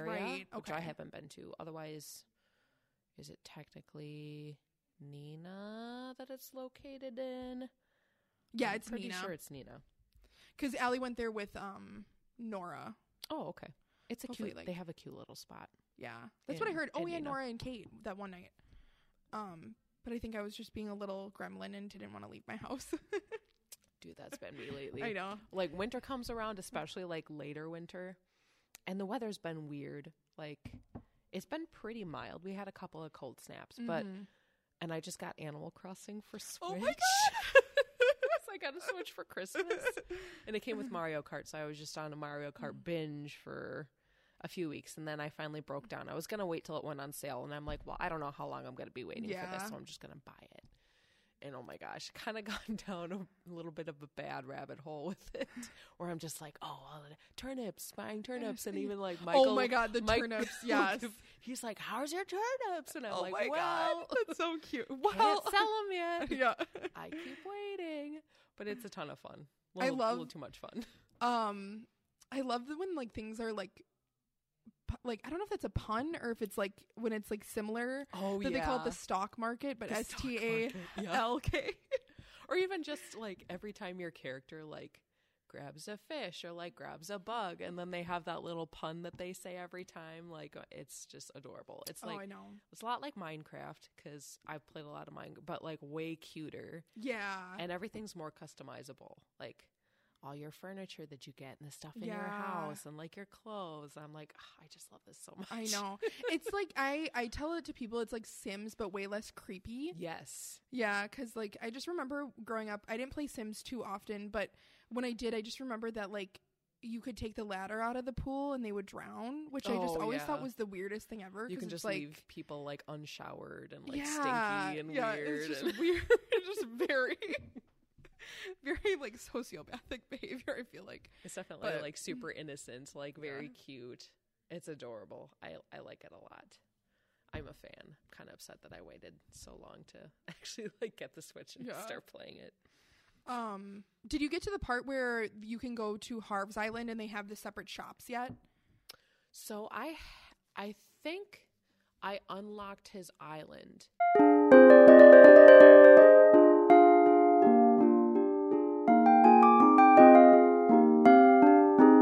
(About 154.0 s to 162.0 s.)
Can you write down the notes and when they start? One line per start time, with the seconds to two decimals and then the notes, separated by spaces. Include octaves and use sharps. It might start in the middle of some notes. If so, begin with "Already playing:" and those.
Already playing: F5
154.15 D4 G#4
154.51 C4 F4 G#4 C5
154.70 D5
154.87 C4 F4 G#4 D#5
154.99 D5
155.13 C5
155.24 D4 D5
155.28 G4
155.36 D#5
155.48 C5
155.61 D4 G4 D5
155.84 C5
155.97 D4 G#4 D#5
156.34 D4 F4 G#4
156.70 D4 F4 G#4 F5
157.06 D4 F4 G#4
157.42 A#3 D4 G4
157.78 A#3 D4 F4
158.15 D4 G4
158.51 D4 F4 G#4
158.88 A#3 D#4 G#4 F5
159.06 G5
159.24 A#3 F4 G#4 G#5
159.43 D6
159.60 C4 D#4 G#4 D6
159.78 G5
159.97 C4 F4 G#4 D#5
160.15 F5
160.33 C4 F4 G#4
160.69 A#3 D#4 G4
161.06 C4 G4 F5
161.42 D4 G4
161.79 C4 D#4 G#4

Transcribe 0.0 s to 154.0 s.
area, right. which I haven't been to. Otherwise, is it technically Neenah that it's located in? Yeah, I'm it's pretty Neenah. sure it's Neenah. Because Allie went there with um Nora. Oh, okay. It's a Hopefully, cute. like- they have a cute little spot. Yeah, that's what I heard. Oh yeah, Neenah. Nora and Kate that one night. Um, but I think I was just being a little gremlin and didn't want to leave my house. Dude, that's been me lately. I know. Like winter comes around, especially like later winter, and the weather's been weird. Like it's been pretty mild. We had a couple of cold snaps, but and I just got Animal Crossing for Switch. Mm-hmm. Oh my god! I got a Switch for Christmas, and it came with Mario Kart. So I was just on a Mario Kart binge for a few weeks, and then I finally broke down. I was gonna wait till it went on sale, and I'm like, well, I don't know how long I'm gonna be waiting for this, so I'm just gonna buy it. And oh my gosh, kind of gone down a little bit of a bad rabbit hole with it, where I'm just like, oh, well, turnips, buying turnips, and even like Michael. oh my god, the Mike- turnips! Yes. he's like, how's your turnips? And I'm oh like, my well, god, that's so cute. can't sell them yet. yeah. I keep waiting, but it's a ton of fun. I Little, love- little too much fun. Um, I love the when like things are like, like I don't know if that's a pun or if it's like when it's like similar. Oh, that they call it the stock market, but S T A yeah. L K. or even just like every time your character like grabs a fish or like grabs a bug, and then they have that little pun that they say every time. Like it's just adorable. It's Oh, like I know. it's a lot like Minecraft because I've played a lot of Minecraft, but like way cuter. Yeah. and everything's more customizable like all your furniture that you get and the stuff in your house and like your clothes i'm like "Ah, i just love this so much I know. it's like I I tell it to people. It's like Sims, but way less creepy. yes Yeah, because like I just remember growing up. I didn't play Sims too often, but when I did, I just remember that like you could take the ladder out of the pool and they would drown, which I just Oh, always yeah. thought was the weirdest thing ever. You can just like, leave people like unshowered and like yeah, stinky and yeah, weird It's just and- weird. It's just very, very like sociopathic behavior. I feel like. it's definitely but- like super innocent like very Yeah. cute it's adorable i i like it a lot i'm a fan kind of upset that i waited so long to actually like get the switch and Yeah. start playing it Um, did you get to the part where you can go to Harv's Island and they have the separate shops yet? So I I think I unlocked his island.